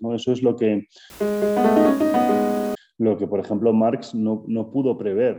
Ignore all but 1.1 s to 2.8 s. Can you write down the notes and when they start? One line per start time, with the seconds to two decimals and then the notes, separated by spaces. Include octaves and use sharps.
1.20 G#3
1.42 G#3
1.57 B3
1.64 A3
1.76 D#4
1.85 C#4
2.00 D#4
2.14 B3
2.29 G#3